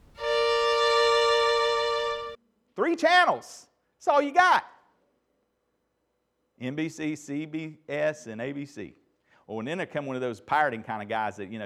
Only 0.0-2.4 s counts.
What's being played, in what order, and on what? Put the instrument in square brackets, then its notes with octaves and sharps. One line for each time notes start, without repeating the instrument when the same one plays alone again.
[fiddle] A#4 D5